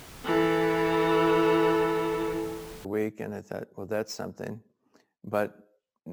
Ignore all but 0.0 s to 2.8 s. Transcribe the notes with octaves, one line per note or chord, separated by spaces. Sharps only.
E3 A4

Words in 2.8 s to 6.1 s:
week and I thought, well, that's something. But